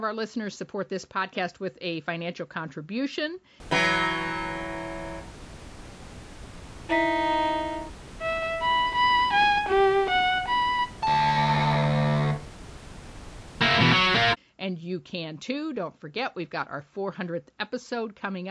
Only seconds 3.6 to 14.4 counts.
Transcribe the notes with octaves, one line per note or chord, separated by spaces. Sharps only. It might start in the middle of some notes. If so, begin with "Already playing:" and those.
E3 F#3
D#4 E4 E5 B6
E5
B5
B5
G#5
G4
F#5
B5
D2 A5
A#3 E4
B2 E3
F#3
A#3 F4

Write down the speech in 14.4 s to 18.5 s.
and you can too. Don't forget, we've got our 400th episode coming